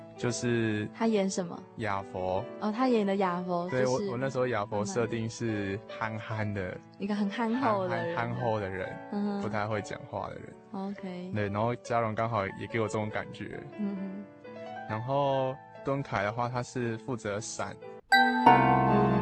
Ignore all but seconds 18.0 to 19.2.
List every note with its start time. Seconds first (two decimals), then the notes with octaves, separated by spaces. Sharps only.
18.12 B3 A4 G5 B6
18.46 C2 A3 F4 F#5 A#5
18.85 F#3 G#3 A5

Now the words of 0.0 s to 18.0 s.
就是他演什么？亚佛哦，他演的亚佛。对，就是、我我那时候亚佛设定是憨憨的，一个很憨厚的人，憨厚的人，嗯，不太会讲话的人。OK。对，然后嘉荣刚好也给我这种感觉。嗯哼。然后敦凯的话，他是负责闪，